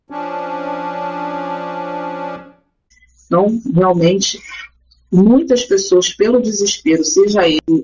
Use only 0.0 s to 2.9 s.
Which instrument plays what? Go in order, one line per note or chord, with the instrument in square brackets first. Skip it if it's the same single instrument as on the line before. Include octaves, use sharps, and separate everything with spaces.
[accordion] F3 C#4 D4